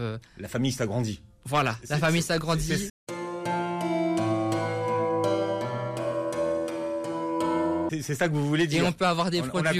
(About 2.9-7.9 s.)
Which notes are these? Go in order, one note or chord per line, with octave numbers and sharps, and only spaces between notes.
F3
F3
E4
A2
E3
A2
G3
B2
E2
E2
E2
E3
F2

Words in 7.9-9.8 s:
C'est ça que vous voulez dire. Et on peut avoir des produits.